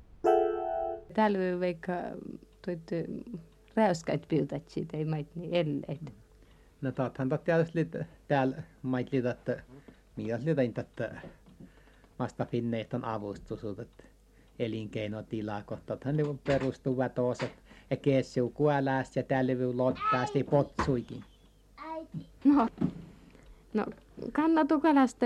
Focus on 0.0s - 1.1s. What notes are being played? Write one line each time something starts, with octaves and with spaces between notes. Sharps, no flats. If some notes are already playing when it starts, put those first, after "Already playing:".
F4 G#4 A4 E5 F#5 G5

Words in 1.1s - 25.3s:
tällä vaikka tuitte räyskäit piltat siitä ei mait niin elleet. No tottahan totta tietysti täällä mait liitat, mitä liitat, että vasta finneet on avustus, että elinkeinotila, kohta ne perustuvat oset ja kessiu kuolästä ja tällä lottaasti potsuikin. No, no kannatu kalasta